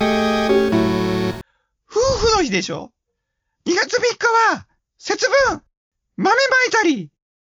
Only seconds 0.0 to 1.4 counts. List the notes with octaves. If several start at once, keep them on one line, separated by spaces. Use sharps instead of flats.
A3 G4 G#4 D#5
C#4 G4
A2 F#3 E4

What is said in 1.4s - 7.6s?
夫婦の日でしょ ?2 月3日は、節分、豆まいたり、